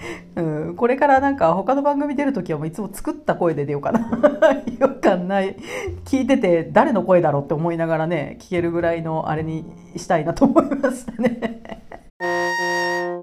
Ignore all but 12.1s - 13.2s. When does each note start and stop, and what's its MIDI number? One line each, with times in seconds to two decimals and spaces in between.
12.21 12.50 53
12.21 13.12 82
12.59 13.17 53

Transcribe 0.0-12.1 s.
うん、これからなんか他の番組出る時はもういつも作った声で出ようかな。違和感ない。聞いてて誰の声だろうって思いながらね聞けるぐらいのあれにしたいなと思いましたね。